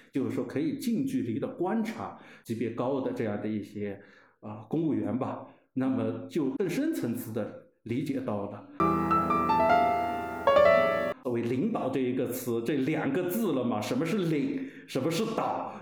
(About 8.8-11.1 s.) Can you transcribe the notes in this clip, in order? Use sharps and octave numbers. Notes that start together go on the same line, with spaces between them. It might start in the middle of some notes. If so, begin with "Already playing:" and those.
Already playing: E2 E3 G3 D6 E6
E6
D6
A5
E5
F5
C#5
D5
E5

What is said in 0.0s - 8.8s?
就是说可以近距离的观察级别高的这样的一些啊公务员吧，那么就更深层次的理解到了。